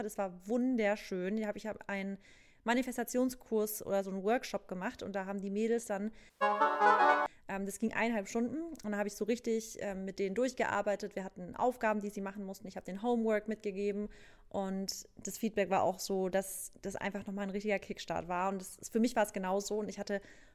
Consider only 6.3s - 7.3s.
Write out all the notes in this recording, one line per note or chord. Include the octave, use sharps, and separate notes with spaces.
G#3 C#5
D4 F#4 A4
G#3 G#4
B4
A4
D4 F#4 G#5
F#5